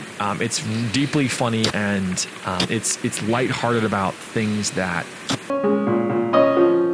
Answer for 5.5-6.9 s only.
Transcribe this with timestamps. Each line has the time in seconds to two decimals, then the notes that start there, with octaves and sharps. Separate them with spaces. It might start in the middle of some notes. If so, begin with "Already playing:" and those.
Already playing: C#4
5.64 G#3
5.87 A#2
6.09 A#2
6.33 C#4 D#5
6.57 F3